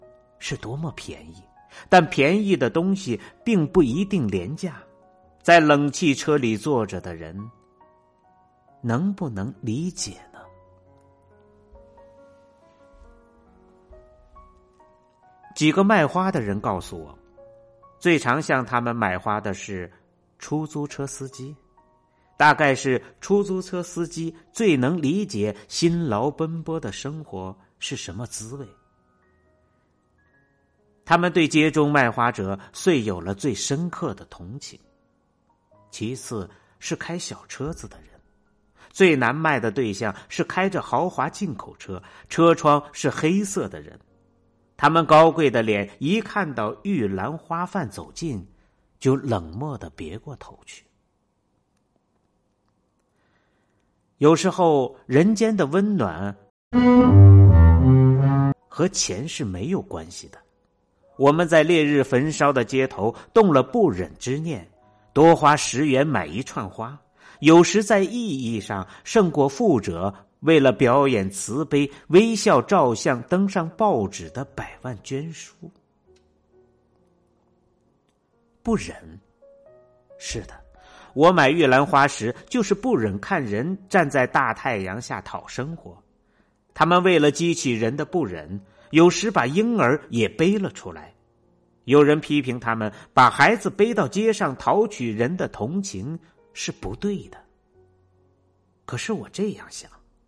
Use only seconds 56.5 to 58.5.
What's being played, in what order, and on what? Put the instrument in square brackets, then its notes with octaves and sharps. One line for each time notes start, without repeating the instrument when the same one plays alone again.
[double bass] B3
G2
E2
C3
C#3